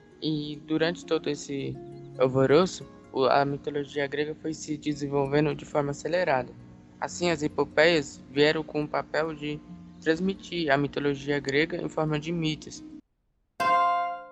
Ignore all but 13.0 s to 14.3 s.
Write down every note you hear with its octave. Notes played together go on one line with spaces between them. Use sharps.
C5 F5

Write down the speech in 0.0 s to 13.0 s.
E durante todo esse alvoroço, a mitologia grega foi se desenvolvendo de forma acelerada. Assim, as epopeias vieram com o papel de transmitir a mitologia grega em forma de mitos